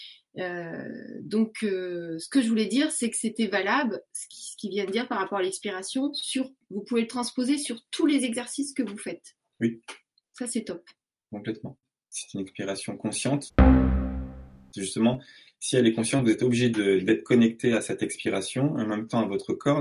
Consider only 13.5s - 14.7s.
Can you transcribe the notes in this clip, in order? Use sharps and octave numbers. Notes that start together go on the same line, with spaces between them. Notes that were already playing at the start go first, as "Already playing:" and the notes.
C2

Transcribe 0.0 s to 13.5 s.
Euh, donc, euh, ce que je voulais dire, c'est que c'était valable, ce qui, ce vient de dire par rapport à l'expiration, sur, vous pouvez le transposer sur tous les exercices que vous faites. Oui. Ça, c'est top. Complètement. C'est une expiration consciente.